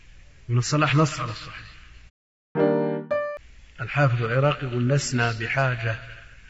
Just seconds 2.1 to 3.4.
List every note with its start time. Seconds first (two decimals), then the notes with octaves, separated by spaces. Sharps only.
2.55 D#3 G3 A#3 D4
3.11 D5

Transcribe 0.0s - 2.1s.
ابن الصلاح نص على الصحيح.